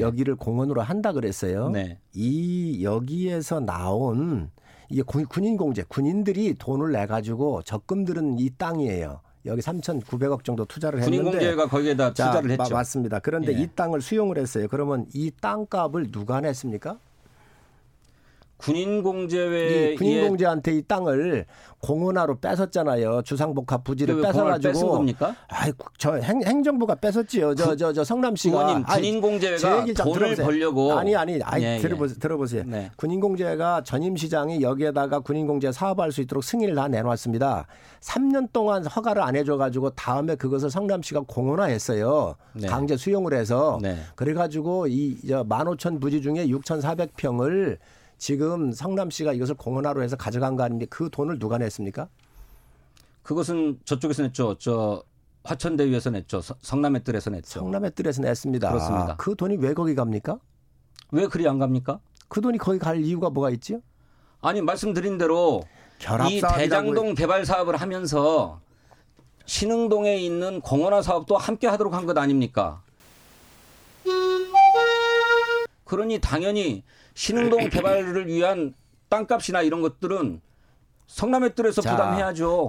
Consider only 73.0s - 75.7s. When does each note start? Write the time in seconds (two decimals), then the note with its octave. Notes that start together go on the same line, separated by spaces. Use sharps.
74.05 F#4
74.54 G5
74.74 A#4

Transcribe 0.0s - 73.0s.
여기를 공원으로 한다 그랬어요. 네. 이 여기에서 나온 이게 군인 공제, 군인들이 돈을 내 가지고 적금 들은 이 땅이에요. 여기 3,900억 정도 투자를 했는데 군인 공제가 거기에다 투자를 자, 했죠. 맞습니다. 그런데 예. 이 땅을 수용을 했어요. 그러면 이 땅값을 누가 냈습니까? 군인공제회 군인공제한테 이 땅을 공원화로 뺏었잖아요. 주상복합 부지를 뺏어가지고. 뺏은 겁니까? 아이, 저 행, 행정부가 뺏었지요. 저, 저, 저 성남시가. 의원님, 군인공제회가 돈을 들어보세요. 벌려고. 아니, 아니, 아니, 네, 들어보세요. 예. 들어보세요. 네. 군인공제가 전임시장이 여기에다가 군인공제 사업할 수 있도록 승인을 다 내놓았습니다. 3년 동안 허가를 안 해줘가지고 다음에 그것을 성남시가 공원화했어요. 네. 강제 수용을 해서. 네. 그래가지고 이, 저, 15,000 부지 중에 6,400평을 지금 성남시가 이것을 공원화로 해서 가져간 거 아닌데 그 돈을 누가 냈습니까? 그것은 저쪽에서 냈죠. 저 화천대유에서 냈죠. 성남의 뜰에서 냈죠. 성남의 뜰에서 냈습니다. 그렇습니다. 그 돈이 왜 거기 갑니까? 왜 그리 안 갑니까? 그 돈이 거기 갈 이유가 뭐가 있죠? 아니 말씀드린 대로 이 대장동 개발 사업을 하면서 신흥동에 있는 공원화 사업도 함께 하도록 한 것 아닙니까?